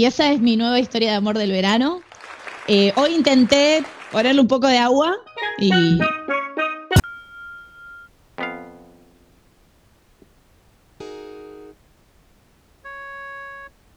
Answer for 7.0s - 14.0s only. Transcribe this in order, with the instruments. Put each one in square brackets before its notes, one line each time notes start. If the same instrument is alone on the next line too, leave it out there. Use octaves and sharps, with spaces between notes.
[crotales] F6
[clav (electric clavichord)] F2 B3 F5
[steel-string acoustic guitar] D#4 F#4 G#4 A#4
[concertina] C#5